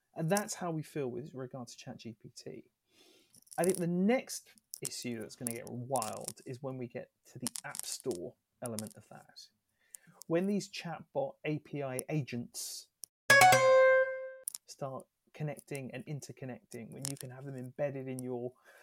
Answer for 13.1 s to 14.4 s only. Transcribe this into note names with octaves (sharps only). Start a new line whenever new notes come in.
C#5
F#5
C5